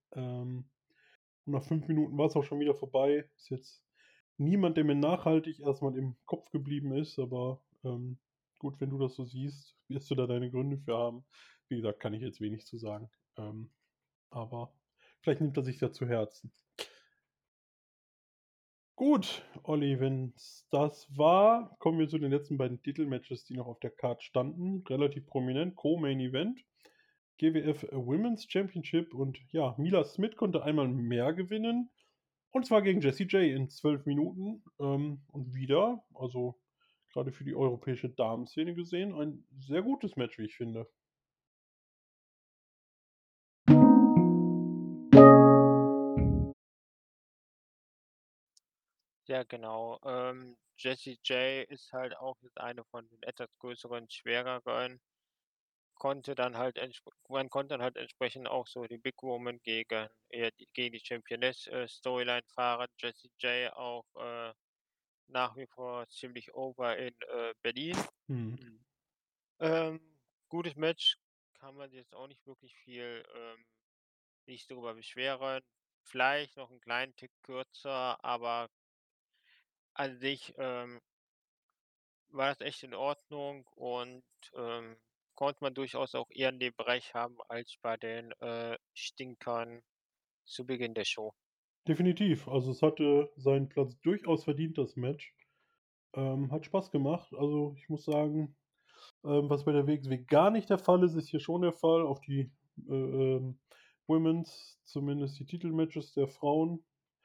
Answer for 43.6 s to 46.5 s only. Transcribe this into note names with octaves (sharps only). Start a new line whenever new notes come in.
D3 B3 D#4
A3 C4 C#4
F3
C3 A#3 C#4 G#4 D#5
D#1 B1